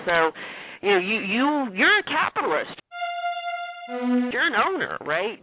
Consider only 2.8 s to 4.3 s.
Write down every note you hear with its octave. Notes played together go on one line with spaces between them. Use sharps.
F5
B3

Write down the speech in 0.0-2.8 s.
So you know you you you're a capitalist.